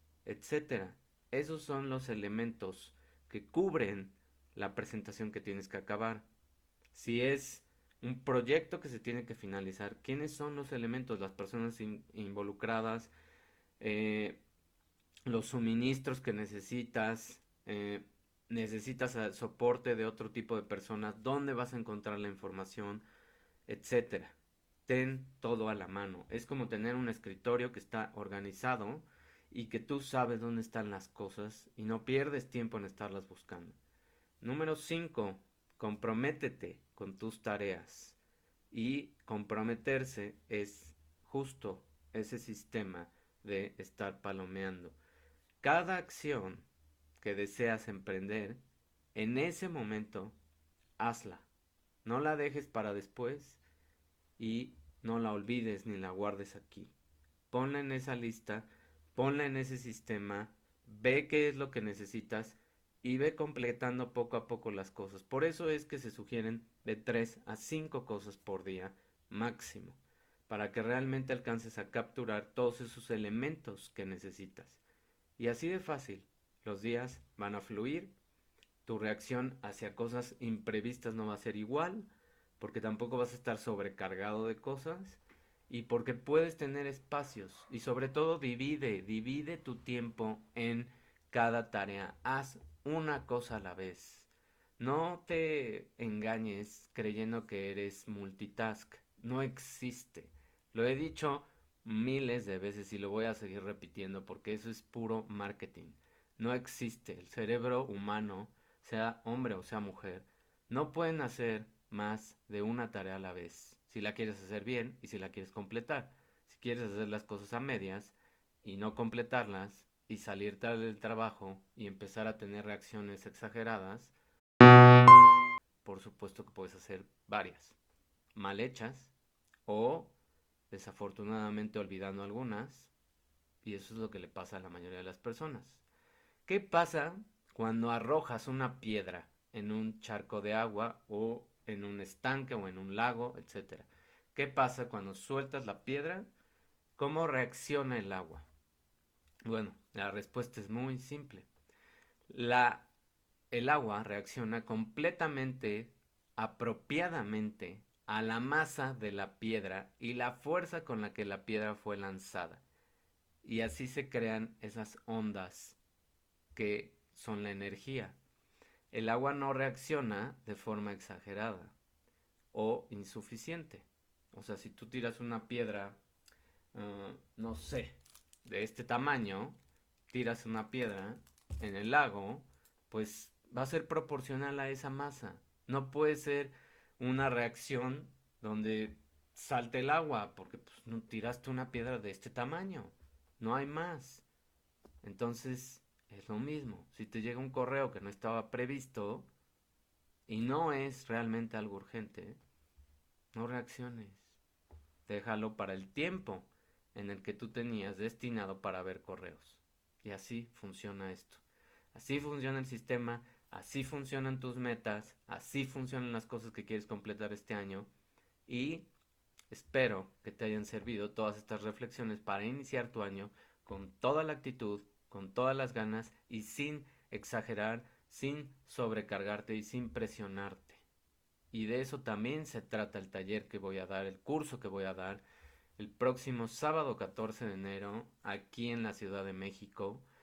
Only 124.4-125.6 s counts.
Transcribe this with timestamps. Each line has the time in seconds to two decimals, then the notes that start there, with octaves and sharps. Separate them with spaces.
124.60 B2
125.08 C6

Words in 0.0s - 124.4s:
Etcétera. Esos son los elementos que cubren la presentación que tienes que acabar. Si es un proyecto que se tiene que finalizar. ¿Quiénes son los elementos, las personas involucradas, eh, los suministros que necesitas? Eh, necesitas soporte de otro tipo de personas, dónde vas a encontrar la información, etcétera. Ten todo a la mano. Es como tener un escritorio que está organizado y que tú sabes dónde están las cosas y no pierdes tiempo en estarlas buscando. Número 5. Comprométete con tus tareas. Y comprometerse es justo ese sistema de estar palomeando. Cada acción que deseas emprender, en ese momento, hazla. No la dejes para después y no la olvides ni la guardes aquí. Ponla en esa lista, ponla en ese sistema, ve qué es lo que necesitas y ve completando poco a poco las cosas. Por eso es que se sugieren de 3 a 5 cosas por día máximo, para que realmente alcances a capturar todos esos elementos que necesitas. Y así de fácil, los días van a fluir, tu reacción hacia cosas imprevistas no va a ser igual, porque tampoco vas a estar sobrecargado de cosas y porque puedes tener espacios y sobre todo divide, divide tu tiempo en cada tarea. Haz una cosa a la vez. No te engañes creyendo que eres multitask. no existe. Lo he dicho miles de veces y lo voy a seguir repitiendo porque eso es puro marketing. No existe. El cerebro humano, sea hombre o sea mujer, no pueden hacer más de una tarea a la vez. Si la quieres hacer bien y si la quieres completar. Si quieres hacer las cosas a medias y no completarlas y salir tarde del trabajo y empezar a tener reacciones exageradas,